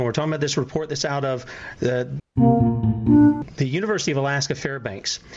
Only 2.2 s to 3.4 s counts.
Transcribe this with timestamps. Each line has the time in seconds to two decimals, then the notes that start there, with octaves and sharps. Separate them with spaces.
2.37 C3 A#3
2.60 A#2
2.83 A2
3.06 A#2 D4